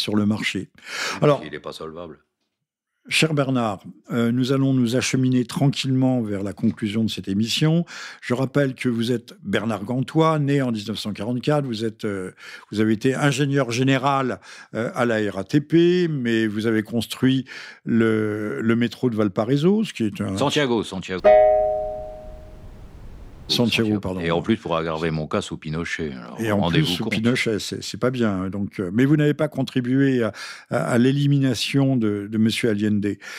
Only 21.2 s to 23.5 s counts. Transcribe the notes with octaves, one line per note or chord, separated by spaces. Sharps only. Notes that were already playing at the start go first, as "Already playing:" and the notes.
G#4 D#5 F#5